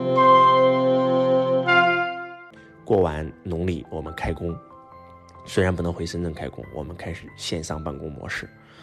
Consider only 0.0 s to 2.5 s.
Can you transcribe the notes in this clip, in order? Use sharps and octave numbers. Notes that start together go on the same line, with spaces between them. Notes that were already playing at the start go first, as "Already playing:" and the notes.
Already playing: C3 F3 C4
C5 C6
F4 F5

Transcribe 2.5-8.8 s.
过完农历，我们开工，虽然不能回深圳开工，我们开始线上办公模式。